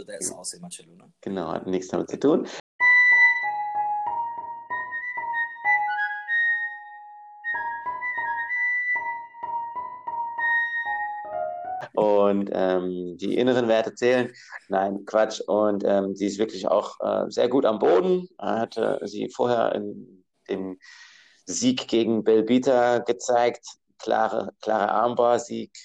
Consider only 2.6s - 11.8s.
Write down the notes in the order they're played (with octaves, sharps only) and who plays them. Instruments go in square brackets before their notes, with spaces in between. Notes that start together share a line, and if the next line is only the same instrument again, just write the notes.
[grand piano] B5 [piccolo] B6
[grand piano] A#5
G#5
G#5
A#5
A#5
[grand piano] B5 [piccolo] A#6
[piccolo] A#6
B6
[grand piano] A#5
[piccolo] A#6
[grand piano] G#5 [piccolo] B6
[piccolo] F#6
G#6
A#6
A#6
[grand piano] A#5 [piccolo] G#6
[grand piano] B5
[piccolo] B6
[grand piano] A#5 [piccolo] A#6
[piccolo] G#6
A#6
B6
[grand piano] A#5
A#5
B5
A#5
[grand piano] A#5 [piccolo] A#6
[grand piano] G#5
D#5
F5
F#5